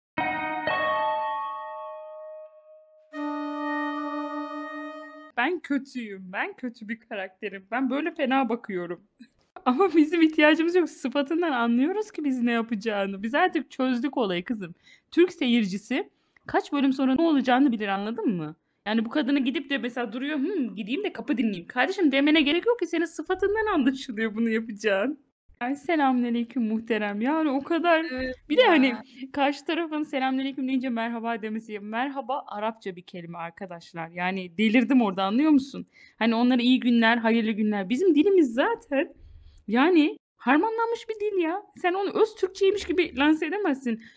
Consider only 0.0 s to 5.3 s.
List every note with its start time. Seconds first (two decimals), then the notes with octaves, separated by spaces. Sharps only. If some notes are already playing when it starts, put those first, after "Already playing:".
0.18 D#4 F#5
0.67 D#5 A5 C#6
3.13 D4 D#5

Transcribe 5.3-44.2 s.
Ben kötüyüm. Ben kötü bir karakterim. Ben böyle fena bakıyorum. Ama bizim ihtiyacımız yok. Sıfatından anlıyoruz ki biz ne yapacağını. Biz artık çözdük olayı kızım. Türk seyircisi kaç bölüm sonra ne olacağını bilir anladın mı? Yani bu kadını gidip de mesela duruyor Hı, gideyim de kapı dinleyeyim. Kardeşim demene gerek yok ki senin sıfatından anlaşılıyor bunu yapacağın. Ay selamünaleyküm muhterem. Yani o kadar Evet bir de hani ya. karşı tarafın selamünaleyküm deyince merhaba demesi. Merhaba Arapça bir kelime arkadaşlar. Yani delirdim orada anlıyor musun? Hani onlara iyi günler, hayırlı günler. Bizim dilimiz zaten yani harmanlanmış bir dil ya. Sen onu öz Türkçeymiş gibi lanse edemezsin.